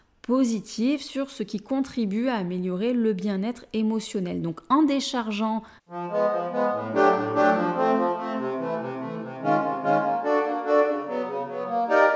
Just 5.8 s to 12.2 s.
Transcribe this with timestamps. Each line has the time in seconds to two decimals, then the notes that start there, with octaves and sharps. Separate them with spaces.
5.89 F3
6.10 G#3 B3
6.30 F3
6.51 G#3 B3
6.71 A2
6.92 F#3 A3 D4 G4
7.12 A2
7.34 F#3 A3 D4 G4
7.54 F3
7.75 A3 C4
7.95 F3
8.16 A3 C4
8.37 C3
8.58 E3 A3
8.78 C3
8.99 E3 A3
9.20 C3
9.40 D#3 G#3 C#4 F4
9.61 C3
9.81 D#3 G#3 C#4 F4
10.02 A#3
10.23 D4 F#4 A4 D5
10.43 A#3
10.64 D4 F#4 A4 D5
10.85 C#3
11.06 F#3 B3
11.26 C#3
11.47 F#3 B3
11.67 A#3
11.88 D#4 G4 A#4 D5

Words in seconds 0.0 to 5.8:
positives, sur ce qui contribue à améliorer le bien-être émotionnel. Donc en déchargeant